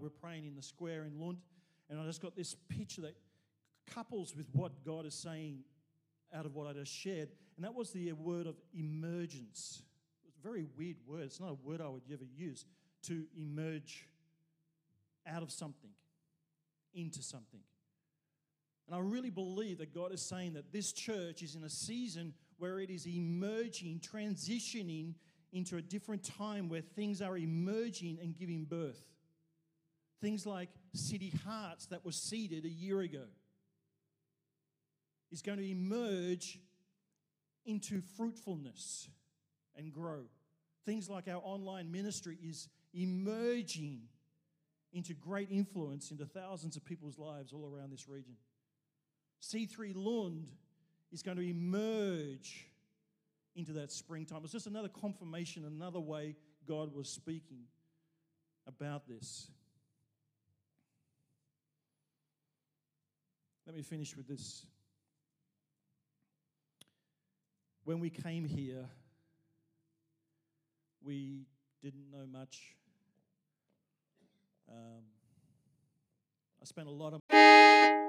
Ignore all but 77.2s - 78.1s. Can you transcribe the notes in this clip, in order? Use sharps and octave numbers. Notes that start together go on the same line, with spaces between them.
D#4 G#4